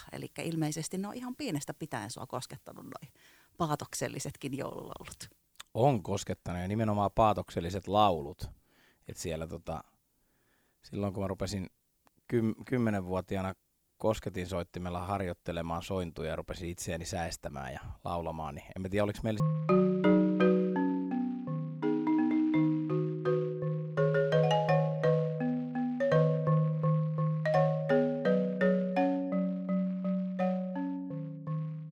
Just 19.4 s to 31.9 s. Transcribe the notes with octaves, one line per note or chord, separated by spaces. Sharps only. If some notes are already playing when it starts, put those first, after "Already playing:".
Already playing: D#3
F#3 F#4
F#3 D#4 G#4
F#3 F#4 B4
C#4
B3
D#3
B3 D#4 G#4
D#4
B3
D#4
D#3 D#4
D#3 F#4
D#3 F#4 B4
D#3
D#3 G#4 C#5
G#4 C#5
D#3 B4 D#5
F#5
D#5 G#5
D#3 C#5 F#5
D#3 B4 D#5
B3
B3
C#5
D#3 B4 D#5
D#3
D#3
D#3
D#5
D#3 C#5 F#5
B3 G#4 C#5
F#3 B4 D#5
F#3 G#4 C#5
C#4 C#5 F#5
F#3
F#3
F#3
F#3 C#5 F#5
C#4
D#3
D#3